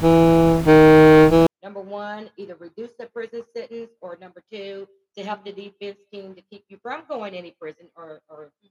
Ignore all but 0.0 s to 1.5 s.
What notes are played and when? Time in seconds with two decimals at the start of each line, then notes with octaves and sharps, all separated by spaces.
0.03 E3
0.67 D#3
1.31 E3